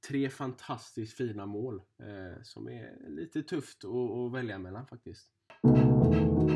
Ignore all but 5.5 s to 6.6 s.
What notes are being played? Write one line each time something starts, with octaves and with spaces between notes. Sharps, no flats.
C#2 B2 A3 D#4
E2 D#3 A3
D#3 A3 D#4 F#4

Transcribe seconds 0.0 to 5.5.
Tre fantastiskt fina mål eh, som är lite tufft att, att välja mellan faktiskt.